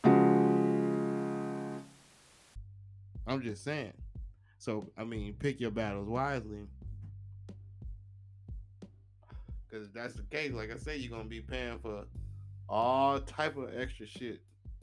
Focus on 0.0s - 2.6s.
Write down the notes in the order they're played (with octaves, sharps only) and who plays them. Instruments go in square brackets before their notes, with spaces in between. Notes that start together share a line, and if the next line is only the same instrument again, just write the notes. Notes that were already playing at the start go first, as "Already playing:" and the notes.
[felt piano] C#3 F3 G#3 F#4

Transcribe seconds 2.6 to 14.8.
I'm just saying. So I mean, pick your battles wisely. Because if that's the case, like I said, you're gonna be paying for all type of extra shit